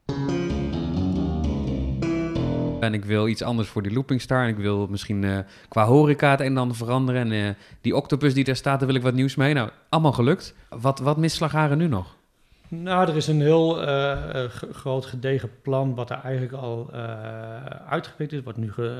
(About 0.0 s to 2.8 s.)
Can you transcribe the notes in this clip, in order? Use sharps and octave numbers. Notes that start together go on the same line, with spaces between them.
C#3
F3
C#2
E2
F#2
D#2
C#2
C2
E3
E1